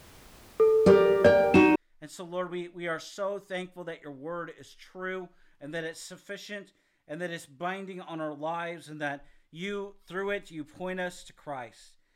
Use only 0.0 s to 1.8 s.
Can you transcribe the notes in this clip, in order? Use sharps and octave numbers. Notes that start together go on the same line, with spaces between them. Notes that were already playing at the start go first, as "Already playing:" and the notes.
A4
G4 A#4 D5
A#4 D5 G5
D#4 F#4 E7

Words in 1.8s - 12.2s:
And so Lord, we, we are so thankful that your word is true and that it's sufficient and that it's binding on our lives and that you through it you point us to Christ.